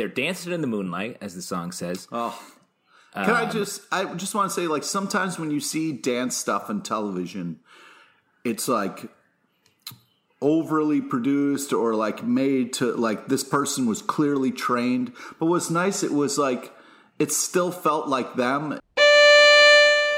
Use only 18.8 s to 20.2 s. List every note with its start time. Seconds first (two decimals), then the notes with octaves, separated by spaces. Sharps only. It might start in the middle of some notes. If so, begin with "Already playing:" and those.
18.98 D5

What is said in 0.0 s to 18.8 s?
They're dancing in the moonlight, as the song says. Oh. Can I Um, just I just want to say like sometimes when you see dance stuff on television, it's like overly produced or like made to like this person was clearly trained. But what's nice it was like it still felt like them.